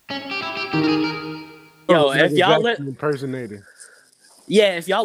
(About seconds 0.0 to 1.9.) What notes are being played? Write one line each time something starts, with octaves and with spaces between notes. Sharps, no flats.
C#4
G4
E4
G4
D#3 G4
A#4
G#4
A#4